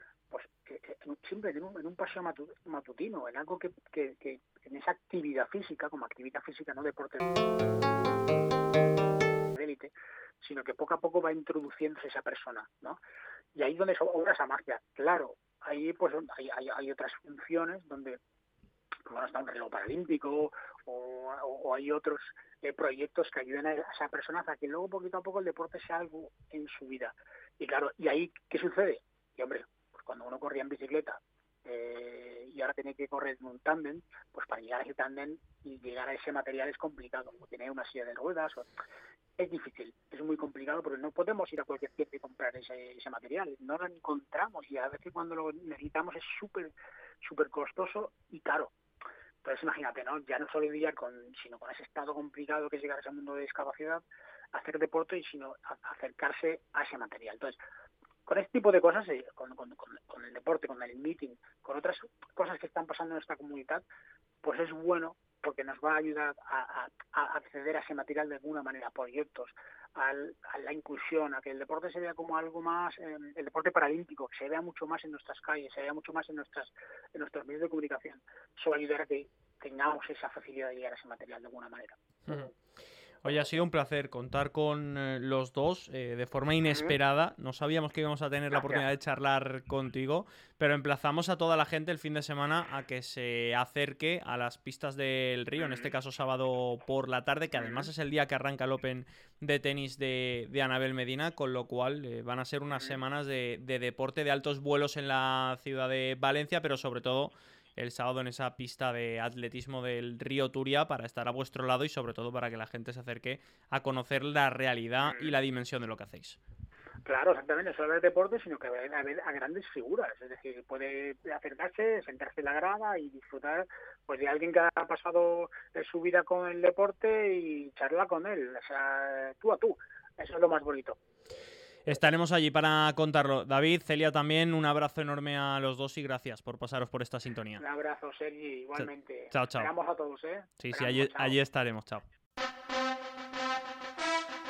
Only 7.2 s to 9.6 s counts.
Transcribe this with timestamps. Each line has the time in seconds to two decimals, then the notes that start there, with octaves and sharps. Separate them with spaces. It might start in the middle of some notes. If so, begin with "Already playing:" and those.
Already playing: F3 F#4
7.36 A3
7.59 A2
7.82 C#4
7.97 F#4
8.05 C4 G4
8.28 D#3
8.51 C4
8.74 D#3
8.97 G3
9.20 A4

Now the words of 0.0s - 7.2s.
pues, siempre en un, en un paseo matutino, en algo que, que, que, en esa actividad física, como actividad física, no deporte